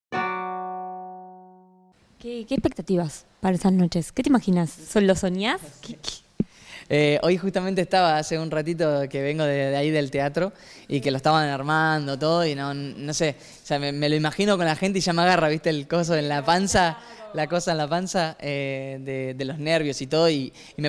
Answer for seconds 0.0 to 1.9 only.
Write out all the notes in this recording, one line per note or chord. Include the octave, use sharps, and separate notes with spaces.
F#3 F#4 D5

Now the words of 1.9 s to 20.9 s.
¿Qué, qué expectativas para esas noches? ¿Qué te imaginas? ¿Son- ¿Lo soñás? ¿Qué- qué? Eh, hoy justamente estaba hace un ratito que vengo de, ahí del teatro y que lo estaban armando todo y no, no sé, o sea, me, lo imagino con la gente y ya me agarra, viste, el coso en la panza, la cosa en la panza eh, de, de los nervios y todo y, y me